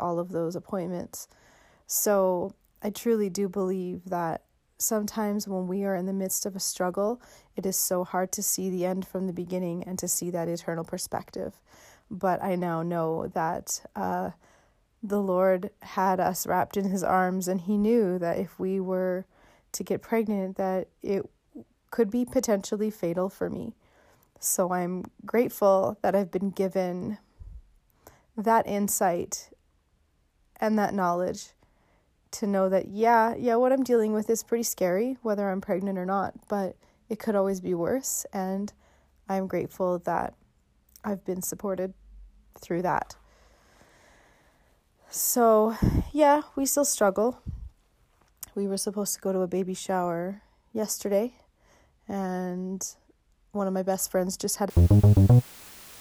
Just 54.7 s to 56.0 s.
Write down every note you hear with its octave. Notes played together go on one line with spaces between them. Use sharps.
F2
G#2
G#2
G2
B2